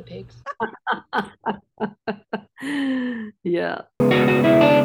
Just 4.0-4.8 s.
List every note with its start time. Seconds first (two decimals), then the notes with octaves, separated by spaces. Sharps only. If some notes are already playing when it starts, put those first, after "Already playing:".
Already playing: C#3 G#3 B3
4.11 F#4
4.28 F#4
4.44 E4
4.61 D4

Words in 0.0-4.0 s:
pigs. Yeah,